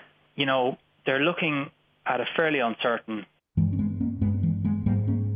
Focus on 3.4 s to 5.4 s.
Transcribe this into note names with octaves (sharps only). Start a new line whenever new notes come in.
G2 E3 G#3
C#4
G#3 B3
A#3 C#4
G2 G#3 B3
E3 G#3
G#3 B3
G#2 G3 A#3
A#3 C#4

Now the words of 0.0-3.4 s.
You know, they're looking at a fairly uncertain,